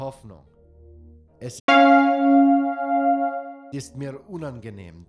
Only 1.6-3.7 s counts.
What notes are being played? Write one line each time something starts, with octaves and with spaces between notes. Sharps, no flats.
C#4 F5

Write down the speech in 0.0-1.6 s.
Hoffnung. Es